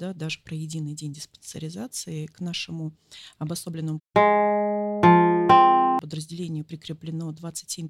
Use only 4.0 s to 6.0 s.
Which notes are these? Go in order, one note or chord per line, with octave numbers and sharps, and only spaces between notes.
G#3
F3
C4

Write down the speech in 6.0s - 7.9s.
подразделению прикреплено 27